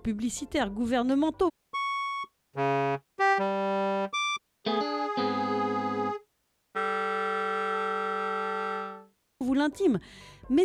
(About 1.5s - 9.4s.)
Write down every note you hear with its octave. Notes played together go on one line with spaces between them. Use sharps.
C#6
C#3
G4
G3
D6
A3 B3 G#4
D4
G#2 B3 C4
G3 A4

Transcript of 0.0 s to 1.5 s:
publicitaires gouvernementaux